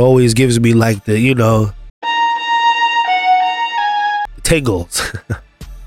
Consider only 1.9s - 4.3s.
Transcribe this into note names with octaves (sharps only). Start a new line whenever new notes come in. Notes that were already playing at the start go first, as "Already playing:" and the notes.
A#5
A#5
F#5
A#5
G#5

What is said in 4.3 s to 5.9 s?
tingles.